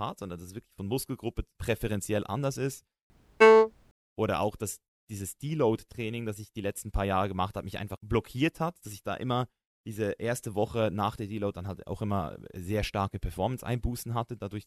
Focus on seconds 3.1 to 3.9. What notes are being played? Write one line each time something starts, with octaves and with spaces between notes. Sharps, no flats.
A3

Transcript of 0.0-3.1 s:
hart, sondern dass es wirklich von Muskelgruppe präferenziell anders ist.